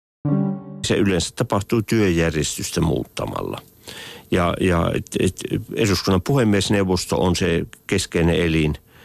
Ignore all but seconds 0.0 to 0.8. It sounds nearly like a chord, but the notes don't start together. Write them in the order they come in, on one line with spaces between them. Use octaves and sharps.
D3 C#4 G3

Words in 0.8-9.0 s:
se yleensä tapahtuu työjärjestystä muuttamalla. Ja, ja et, et, eduskunnan puhemiesneuvosto on se keskeinen elin–